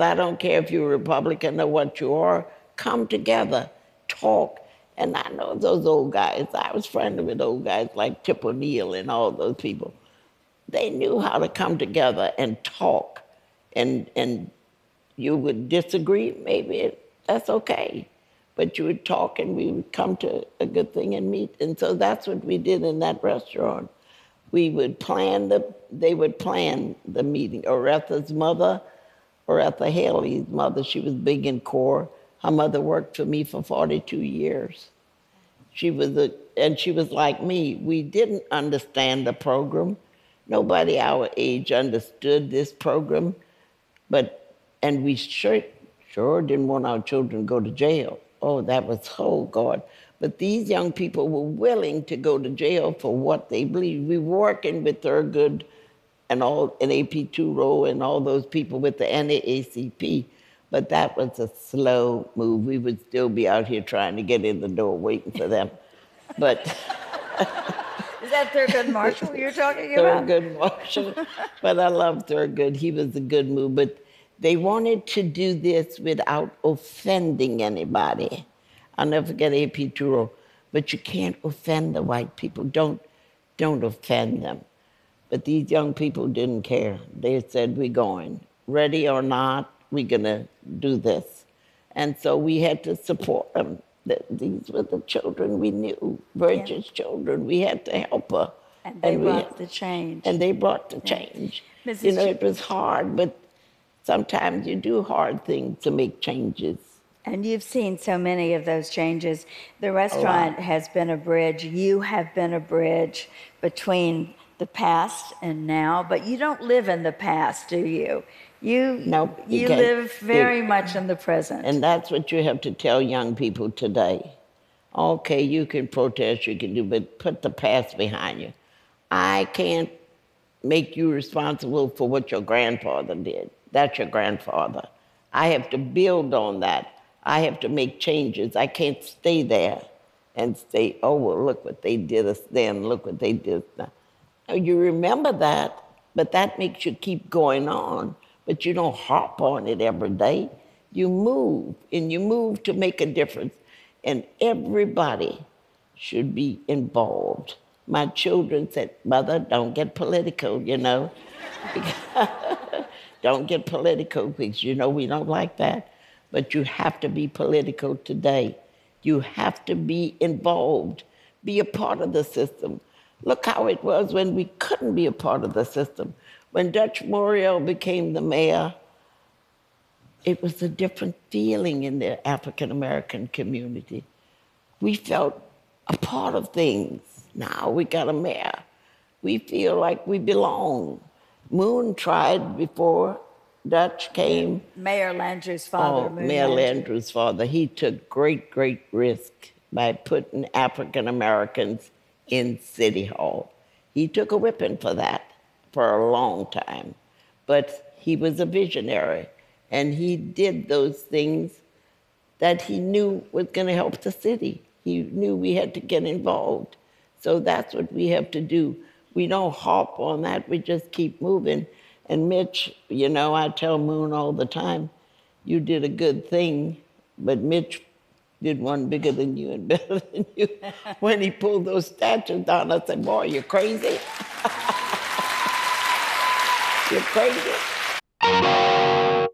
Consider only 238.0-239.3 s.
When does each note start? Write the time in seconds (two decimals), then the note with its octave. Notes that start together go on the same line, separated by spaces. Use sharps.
238.23 F#2 A#4 A#5
238.42 F#4 A#4 C#5 E5 F5 G5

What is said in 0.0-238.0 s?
I don't care if you're Republican or what you are. Come together, talk. And I know those old guys. I was friendly with old guys like Tip O'Neill and all those people. They knew how to come together and talk. And and you would disagree, maybe it, that's okay. But you would talk and we would come to a good thing and meet. And so that's what we did in that restaurant. We would plan the, they would plan the meeting. Oretha's mother, Oretha Haley's mother, she was big in CORE. Her mother worked for me for 42 years. She was a, and she was like me. We didn't understand the program. Nobody our age understood this program, but and we sure sure didn't want our children to go to jail. Oh, that was oh God. But these young people were willing to go to jail for what they believed. We were working with Thurgood and all and A.P. Tureaud oh and all those people with the NAACP. But that was a slow move. We would still be out here trying to get in the door waiting for them. But Is that Thurgood Marshall you're talking about? Thurgood Marshall. but I love Thurgood. He was a good move. But they wanted to do this without offending anybody. I'll never forget A.P. Tureaud. But you can't offend the white people. Don't don't offend them. But these young people didn't care. They said, We're going. Ready or not, we're gonna do this. And so we had to support um, them. Th- These were the children we knew, Virgil's children. We had to help her. And they we- brought the change. and they brought the change. Mrs. You know, it was hard, but sometimes you do hard things to make changes. And you've seen so many of those changes. The restaurant has been a bridge. You have been a bridge between the past and now, but you don't live in the past, do you? You Nope, you you live very You- much in the present. And that's what you have to tell young people today. Okay, you can protest, you can do, but put the past behind you. I can't make you responsible for what your grandfather did. That's your grandfather. I have to build on that. I have to make changes. I can't stay there. and say, oh, well, look what they did us then, look what they did. Now, You remember that, but that makes you keep going on, but you don't harp on it every day. You move, and you move to make a difference. And everybody should be involved. My children said, Mother, don't get political, you know. don't get political because you know we don't like that. But you have to be political today. You have to be involved, be a part of the system. Look how it was when we couldn't be a part of the system. When Dutch Morial became the mayor, it was a different feeling in the African American community. We felt a part of things. Now we got a mayor. We feel like we belong. Moon tried before Dutch came. Mayor Landrieu's father. Oh, Moon Mayor Landrieu. Landrieu's father. He took great, great risk by putting African Americans in City Hall. He took a whipping for that for a long time. But he was a visionary and he did those things that he knew was going to help the city. He knew we had to get involved. So that's what we have to do. We don't harp on that, we just keep moving. And Mitch, you know, I tell Moon all the time, you did a good thing, but Mitch did one bigger than you and better than you. when he pulled those statues down, I said, Boy, you're crazy? You're crazy.